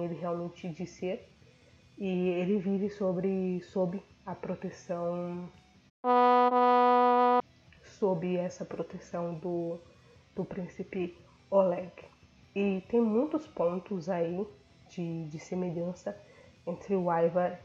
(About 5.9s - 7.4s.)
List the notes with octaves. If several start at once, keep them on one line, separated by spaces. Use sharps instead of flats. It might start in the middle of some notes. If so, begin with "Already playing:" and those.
B3
B3